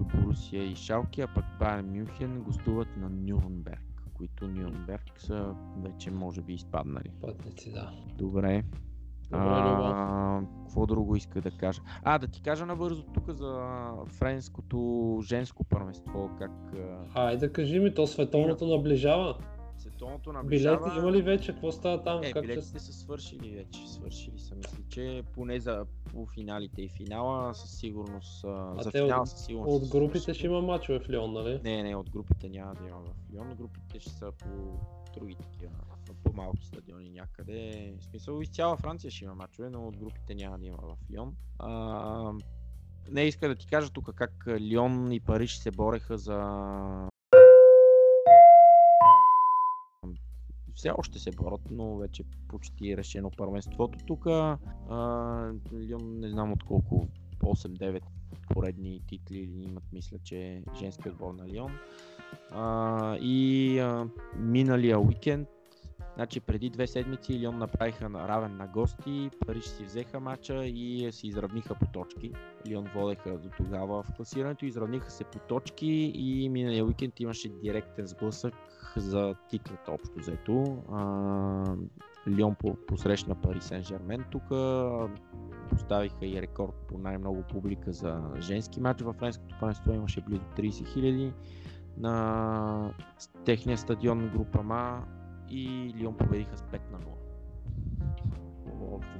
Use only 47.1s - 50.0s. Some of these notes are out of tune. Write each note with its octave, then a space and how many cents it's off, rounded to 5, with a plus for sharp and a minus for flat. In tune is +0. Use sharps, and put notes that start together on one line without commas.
C5 -40
F5 -25
B5 +35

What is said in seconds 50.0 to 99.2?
Все още се борят, но вече почти е решено първенството тук. Лион не знам от колко 8-9 поредни титли имат, мисля, че женски отбор на Лион. А, и а, миналия уикенд, значи преди две седмици Лион направиха на- равен на гости, Париж си взеха матча и се изравниха по точки. Лион водеха до тогава в класирането, изравниха се по точки и миналия уикенд имаше директен сблъсък за титлата общо взето. Лион по- посрещна Пари Сен Жермен тук, поставиха и рекорд по най-много публика за женски матч във френското първенство, имаше близо 30 000 на техния стадион група Ма и Лион победиха с 5 на 0. Общо